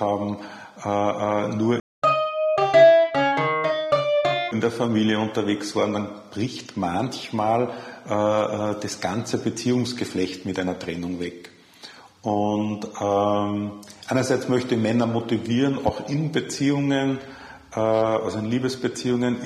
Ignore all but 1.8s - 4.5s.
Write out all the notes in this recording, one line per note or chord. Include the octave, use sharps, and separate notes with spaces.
D#5
G4
E4
C#4
D#3
D#4
D5
F4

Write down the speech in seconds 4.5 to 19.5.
in der Familie unterwegs waren, dann bricht manchmal das ganze Beziehungsgeflecht mit einer Trennung weg. Und ähm, einerseits möchte ich Männer motivieren, auch in Beziehungen, äh, also in Liebesbeziehungen,